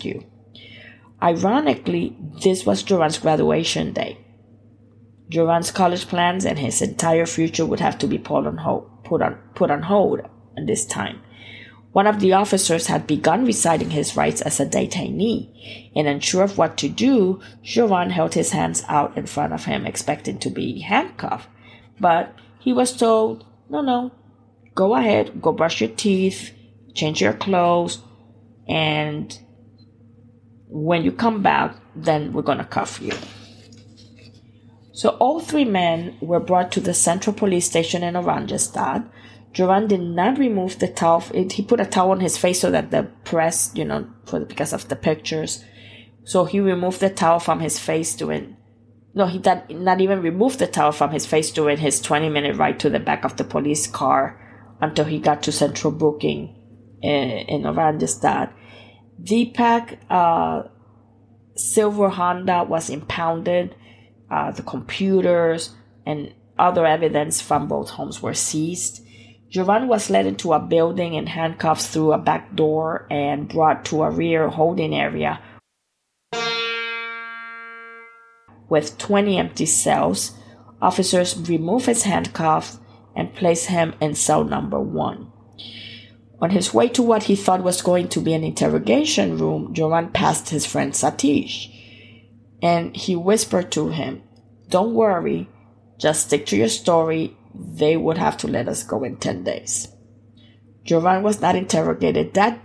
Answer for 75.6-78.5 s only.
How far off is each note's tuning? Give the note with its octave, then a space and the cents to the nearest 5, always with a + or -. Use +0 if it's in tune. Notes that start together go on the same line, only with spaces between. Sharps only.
A#3 -25